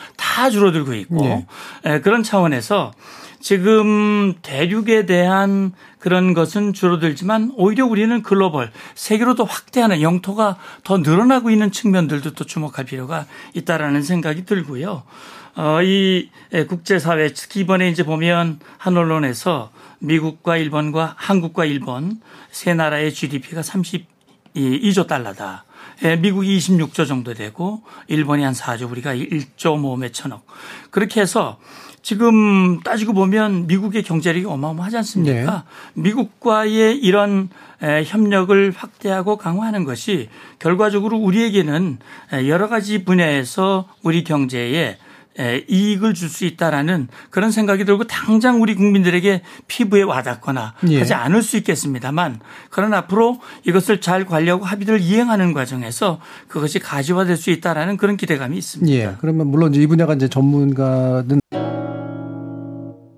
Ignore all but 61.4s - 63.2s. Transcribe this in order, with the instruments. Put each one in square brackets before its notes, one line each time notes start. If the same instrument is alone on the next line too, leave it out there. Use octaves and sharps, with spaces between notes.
[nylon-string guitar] A#2 E3 C#4 D#4 E4 F#4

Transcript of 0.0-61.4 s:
다 줄어들고 있고 네. 에, 그런 차원에서 지금 대륙에 대한 그런 것은 줄어들지만 오히려 우리는 글로벌 세계로 더 확대하는 영토가 더 늘어나고 있는 측면들도 또 주목할 필요가 있다라는 생각이 들고요. 어, 이 국제사회 특히 이번에 이제 보면 한 언론에서 미국과 일본과 한국과 일본 세 나라의 GDP가 32조 달러다. 예, 미국이 26조 정도 되고 일본이 한 4조 우리가 1조 뭐 몇천억. 그렇게 해서 지금 따지고 보면 미국의 경제력이 어마어마하지 않습니까? 미국과의 이런 에, 협력을 확대하고 강화하는 것이 결과적으로 우리에게는 에, 여러 가지 분야에서 우리 경제에 에, 이익을 줄수 있다라는 그런 생각이 들고 당장 우리 국민들에게 피부에 와닿거나 예. 하지 않을 수 있겠습니다만 그러나 앞으로 이것을 잘 관리하고 합의를 이행하는 과정에서 그것이 가지화될 수 있다라는 그런 기대감이 있습니다. 예. 그러면 물론 이 분야가 이제 전문가는